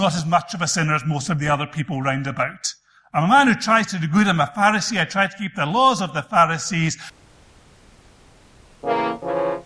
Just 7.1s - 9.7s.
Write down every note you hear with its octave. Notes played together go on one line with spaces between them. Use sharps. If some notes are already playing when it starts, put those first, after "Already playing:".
A2 C#3 E3 A#3
C#3 E3 F3 C#5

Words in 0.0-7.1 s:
not as much of a sinner as most of the other people round about. I'm a man who tries to do good. I'm a Pharisee. I try to keep the laws of the Pharisees.